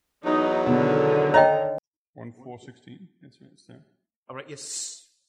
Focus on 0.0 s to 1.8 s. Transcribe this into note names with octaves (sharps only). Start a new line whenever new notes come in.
E2 F#3 D#4
B2 D3 D#3
C#5 D#5 G5 A#5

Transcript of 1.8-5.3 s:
1, 4, 16. It's, it's there. All right, yes.